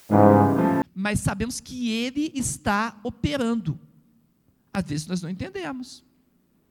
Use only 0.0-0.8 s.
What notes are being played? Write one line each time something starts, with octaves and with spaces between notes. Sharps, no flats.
G#2 C#3 E3 G3 B3
C#3 F3 A3